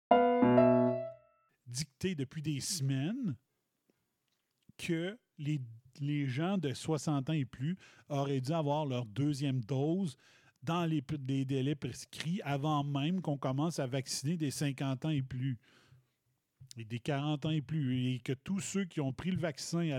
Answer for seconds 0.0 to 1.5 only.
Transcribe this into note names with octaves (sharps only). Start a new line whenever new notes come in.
B3 F5
B2
E5